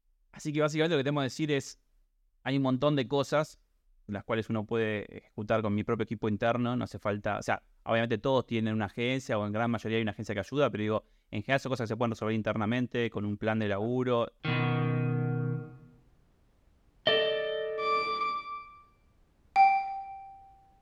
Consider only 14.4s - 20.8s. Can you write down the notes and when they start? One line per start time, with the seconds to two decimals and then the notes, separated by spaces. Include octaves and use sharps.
14.45 B2 D#3
17.07 A4 D5 D#5
17.80 D6
19.56 G5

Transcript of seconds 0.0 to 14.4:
Así que básicamente lo que tenemos que decir es, hay un montón de cosas las cuales uno puede ejecutar con mi propio equipo interno, no hace falta, o sea, obviamente todos tienen una agencia o en gran mayoría hay una agencia que ayuda, pero digo, en general son cosas que se pueden resolver internamente con un plan de laburo.